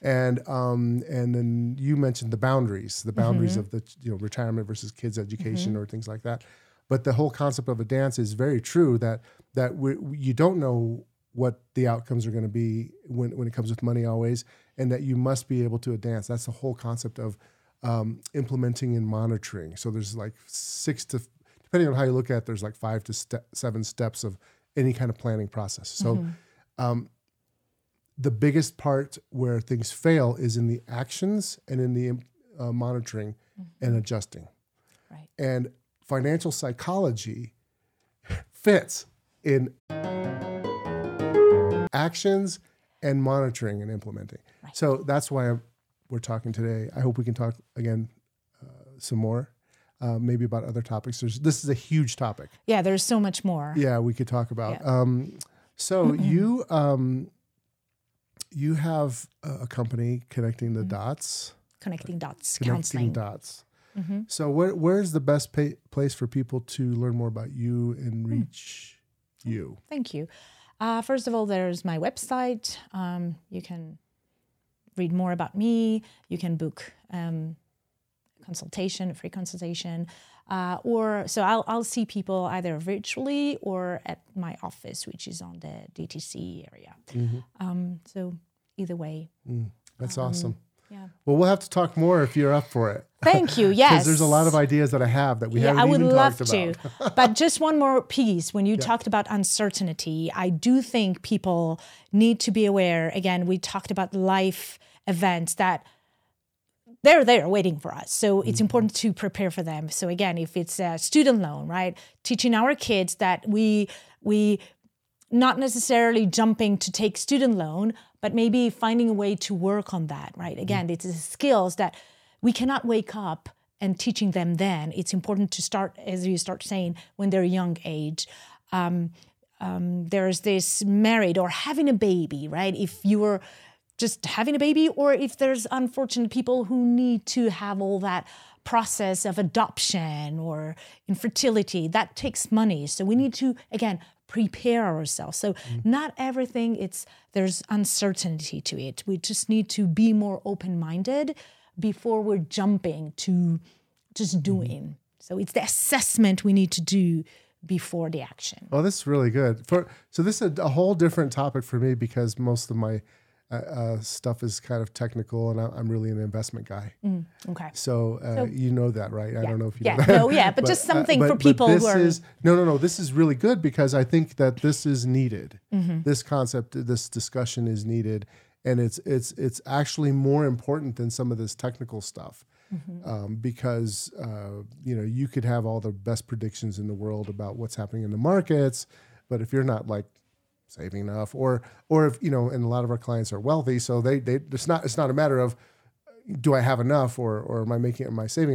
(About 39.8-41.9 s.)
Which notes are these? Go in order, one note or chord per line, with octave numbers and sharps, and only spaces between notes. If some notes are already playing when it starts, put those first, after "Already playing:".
D#3
F#3
C3
F#3
B4
E2
F4
D#3
G#4
G2
F3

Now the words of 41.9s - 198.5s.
actions and monitoring and implementing. Right. So that's why I'm, we're talking today. I hope we can talk again uh, some more, uh, maybe about other topics. There's, this is a huge topic. Yeah, there's so much more. Yeah, we could talk about. Yeah. Um, so you um, you have a company connecting the dots, Connecting dots, connecting counseling. dots. So where where's the best pa place for people to learn more about you and reach you? Thank you. Uh, first of all, there's my website. Um, you can read more about me. You can book um, consultation, free consultation, uh, or so I'll I'll see people either virtually or at my office, which is on the DTC area. Um, so either way, That's awesome. yeah. Well, we'll have to talk more if you're up for it. Thank you. Yes, Because there's a lot of ideas that I have that we Yeah, haven't I would even love talked to. about. but just one more piece. When you talked about uncertainty, I do think people need to be aware. Again, we talked about life events that they're there waiting for us. So it's Mm-hmm. important to prepare for them. So again, if it's a student loan, right? Teaching our kids that we we not necessarily jumping to take student loan, but maybe finding a way to work on that, right? Again, it's the skills that we cannot wake up and teaching them then. It's important to start, as you start saying, when they're young age. Um, um, there's this married or having a baby, right? If you were just having a baby, or if there's unfortunate people who need to have all that process of adoption or infertility, that takes money. So we need to, again, prepare ourselves. So not everything it's there's uncertainty to it. We just need to be more open-minded before we're jumping to just mm-hmm. doing. So it's the assessment we need to do before the action. well this is really good. For so this is a, a whole different topic for me because most of my uh, uh, stuff is kind of technical, and I, I'm really an investment guy. Okay. So, uh, you know that, right? I don't know if you Yeah. know that. No, yeah, but just something for but people who this are- is no, no, no. This is really good because I think that this is needed. Mm-hmm. This concept, this discussion is needed, and it's it's it's actually more important than some of this technical stuff. Mm-hmm. Um, because uh, you know you could have all the best predictions in the world about what's happening in the markets, but if you're not like saving enough, or or if you know, and a lot of our clients are wealthy, so they they it's not it's not a matter of do I have enough or or am I making am I saving